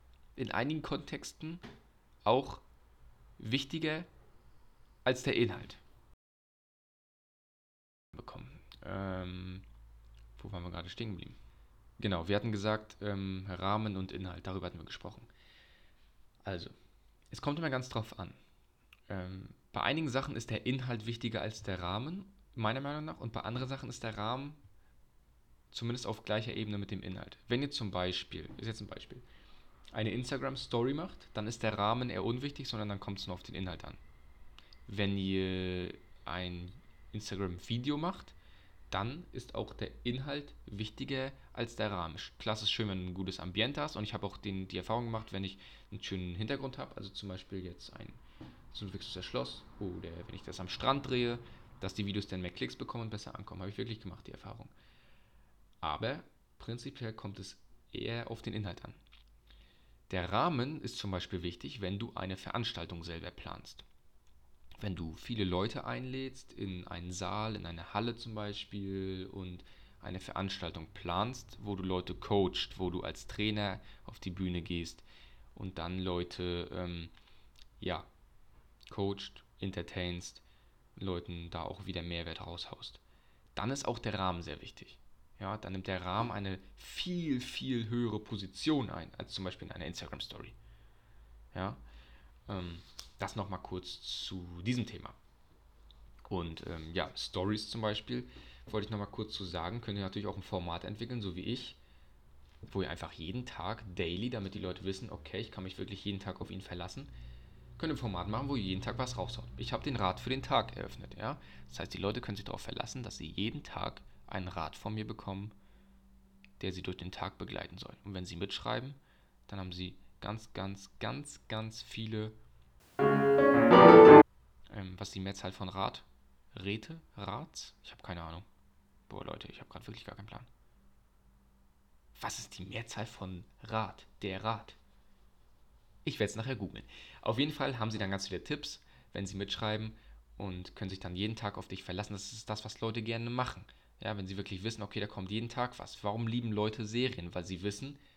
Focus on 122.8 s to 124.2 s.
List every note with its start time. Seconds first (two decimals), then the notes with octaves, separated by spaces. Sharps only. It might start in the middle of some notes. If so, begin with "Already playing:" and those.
122.99 C#3 G#3
123.38 C#4
123.54 A#2
123.71 F3 G#3 B3 G4 A#4 D5
123.84 E3 A4
124.05 G#1 G#2 D3 G4 A5